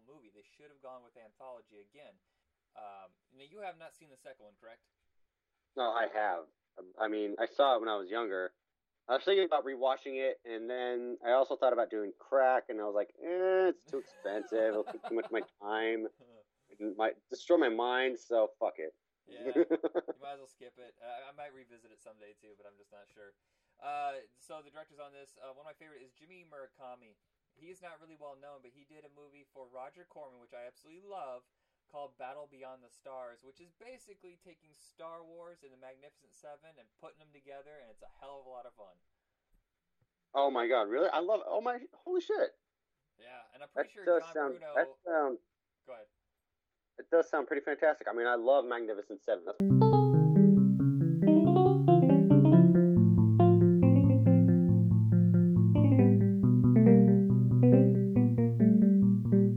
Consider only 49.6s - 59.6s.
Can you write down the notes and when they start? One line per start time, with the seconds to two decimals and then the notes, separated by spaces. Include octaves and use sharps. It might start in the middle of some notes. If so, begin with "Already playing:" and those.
Already playing: G3
49.70 C3
49.81 A4
49.92 C3 G#4
50.14 D#3
50.36 G3
50.57 C3
50.80 C#3
51.01 E3
51.22 G3 D#4
51.36 E4
51.45 C#3 F4
51.56 F#4
51.66 C#3 G4
51.88 E3 F4
52.02 C4
52.09 G3 C#4
52.30 C#3 D4
52.45 D#4
52.52 F3 E4
52.75 F3
52.97 A2
53.18 A2
53.40 F3 F4
53.61 F3
53.83 A2 C4
53.96 C#4
54.04 A2
54.09 C4
54.26 F3 C4
54.48 F3
54.69 A2
54.91 A2
55.12 F3
55.34 F3
55.56 A2
55.75 A2 D4
55.84 C#4
55.92 C4
55.99 G3 B3
56.21 G3
56.43 B2
56.64 B2
56.76 A3
56.86 G3 A#3
57.08 G3
57.30 B2
57.51 B2
57.63 B3
57.72 G3 C4
57.95 G3
58.16 A#2 B3
58.38 A#2 A#3
58.60 G3 A3
58.82 G3
59.02 A#2
59.25 A#2
59.32 G3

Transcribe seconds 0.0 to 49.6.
movie. They should have gone with anthology again. Um, now you have not seen the second one, correct? No, I have. I mean, I saw it when I was younger. I was thinking about rewatching it, and then I also thought about doing crack, and I was like, eh, it's too expensive. It'll take too much of my time. It might destroy my mind, so fuck it. Yeah, you might as well skip it. Uh, I might revisit it someday too, but I'm just not sure. Uh, so the directors on this, uh, one of my favorite is Jimmy Murakami. He is not really well known, but he did a movie for Roger Corman, which I absolutely love, called Battle Beyond the Stars, which is basically taking Star Wars and the Magnificent Seven and putting them together, and it's a hell of a lot of fun. oh my god, really? I love. Oh my, holy shit! Yeah, and I'm That pretty sure does John sound. Bruno. That sounds. Go ahead. It does sound pretty fantastic. I mean, I love Magnificent Seven. That's